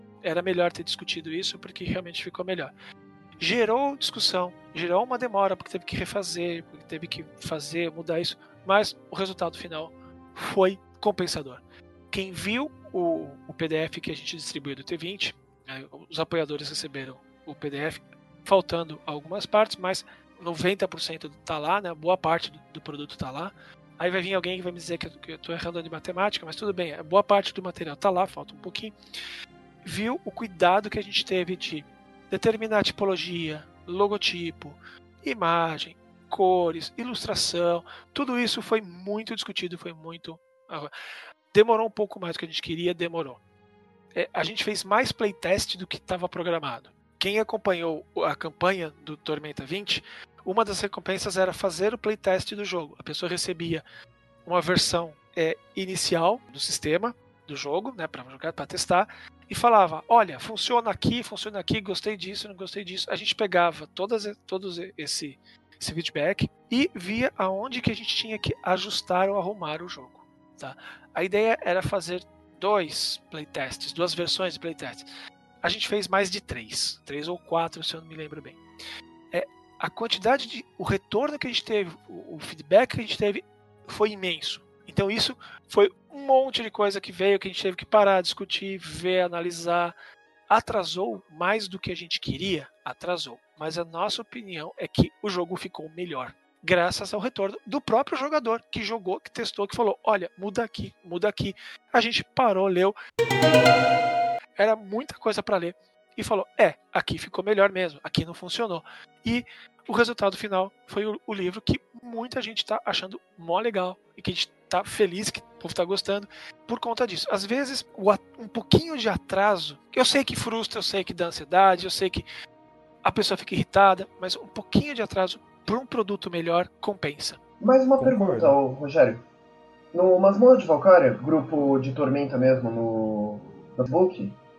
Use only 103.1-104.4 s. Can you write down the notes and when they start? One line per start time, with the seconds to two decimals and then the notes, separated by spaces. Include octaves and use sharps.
103.19 A#4
103.30 G4
103.42 D#4
103.54 B4
103.66 F5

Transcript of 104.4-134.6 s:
era muita coisa para ler e falou: é, aqui ficou melhor mesmo, aqui não funcionou. E o resultado final foi o, o livro que muita gente está achando mó legal e que a gente está feliz que o povo está gostando por conta disso. Às vezes, um pouquinho de atraso, eu sei que frustra, eu sei que dá ansiedade, eu sei que a pessoa fica irritada, mas um pouquinho de atraso para um produto melhor compensa. Mais uma pergunta, Rogério. No Masmorra de Valkyria, grupo de Tormenta mesmo no Facebook,